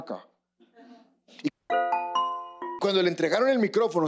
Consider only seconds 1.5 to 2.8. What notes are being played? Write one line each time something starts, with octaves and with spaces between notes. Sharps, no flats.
F4 A4 C5 F5
A5
C6
F4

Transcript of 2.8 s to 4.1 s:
cuando le entregaron el micrófono,